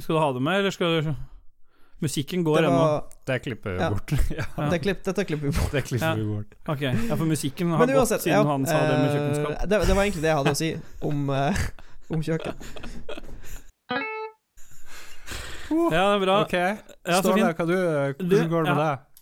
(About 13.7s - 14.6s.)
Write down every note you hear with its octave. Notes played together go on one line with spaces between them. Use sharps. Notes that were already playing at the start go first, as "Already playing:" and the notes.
B3
C#4
A4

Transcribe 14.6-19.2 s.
Ja, det er bra. Ok, Ja, Ståle, hva du, hvordan går det med deg?